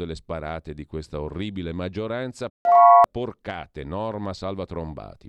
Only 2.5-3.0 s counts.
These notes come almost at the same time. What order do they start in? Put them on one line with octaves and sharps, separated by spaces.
F5 A5 C#6 B5